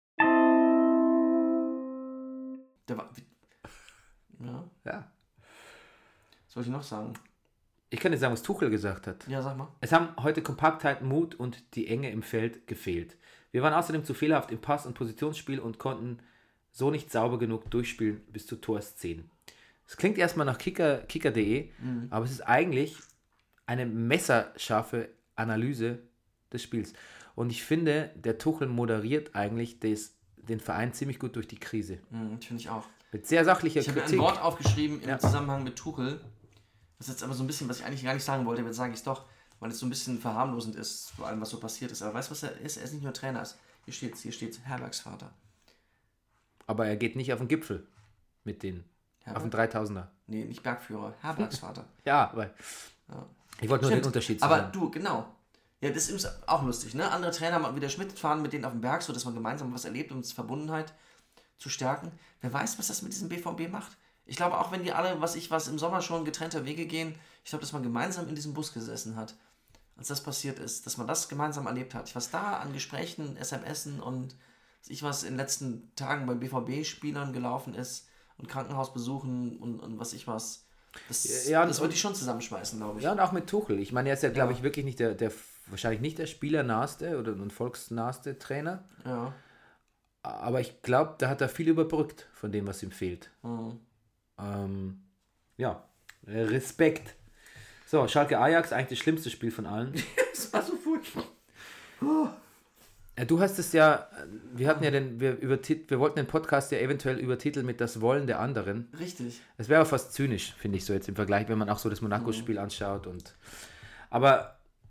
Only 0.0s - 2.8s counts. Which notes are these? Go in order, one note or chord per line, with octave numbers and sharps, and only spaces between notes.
C4 E4 D#5 A5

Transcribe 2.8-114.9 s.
Der war, wie, Ja. Ja. Was soll ich noch sagen? Ich kann dir sagen, was Tuchel gesagt hat. Ja, sag mal. Es haben heute Kompaktheit, Mut und die Enge im Feld gefehlt. Wir waren außerdem zu fehlerhaft im Pass- und Positionsspiel und konnten so nicht sauber genug durchspielen bis zu Torszenen. Es klingt erstmal nach Kicker, Kicker.de, aber es ist eigentlich eine messerscharfe Analyse des Spiels. Und ich finde, der Tuchel moderiert eigentlich des, den Verein ziemlich gut durch die Krise. Hm, Finde ich auch. Mit sehr sachlicher Ich habe mir ein Kritik. Wort aufgeschrieben im Ja. Zusammenhang mit Tuchel. Das ist jetzt aber so ein bisschen, was ich eigentlich gar nicht sagen wollte, aber jetzt sage ich es doch, weil es so ein bisschen verharmlosend ist, vor allem was so passiert ist. Aber weißt du, was er ist? Er ist nicht nur Trainer. Hier steht hier steht's, Herbergsvater. Aber er geht nicht auf den Gipfel mit denen. Ja, auf den 3000er. Nee, nicht Bergführer, Herbergsvater. Ja, weil. Ich wollte nur Stimmt. den Unterschied Aber sagen. du, genau. Ja, das ist auch lustig, ne? Andere Trainer mal wieder Schmidt fahren mit denen auf den Berg, so dass man gemeinsam was erlebt, um die Verbundenheit zu stärken. Wer weiß, was das mit diesem BVB macht? Ich glaube, auch wenn die alle, was ich was, im Sommer schon getrennter Wege gehen, ich glaube, dass man gemeinsam in diesem Bus gesessen hat, als das passiert ist, dass man das gemeinsam erlebt hat. Was da an Gesprächen, SMSen und was ich was in den letzten Tagen bei BVB-Spielern gelaufen ist und Krankenhausbesuchen und, und was ich was, das, Ja, das würde ich schon zusammenschmeißen, glaube ich. Ja, und auch mit Tuchel. Ich meine, er ist ja, glaube ich, wirklich nicht der, der, wahrscheinlich nicht der spielernahste oder ein volksnahste Trainer. ja. Aber ich glaube, da hat er viel überbrückt von dem, was ihm fehlt. Mhm. Ähm, ja, äh, Respekt. So, Schalke Ajax, eigentlich das schlimmste Spiel von allen. Das war so furchtbar. Ja, du hast es ja, wir hatten ja den, wir, übertit, wir wollten den Podcast ja eventuell übertiteln mit das Wollen der anderen. Richtig. Es wäre auch fast zynisch, finde ich so jetzt im Vergleich, wenn man auch so das Monaco-Spiel anschaut. Und, aber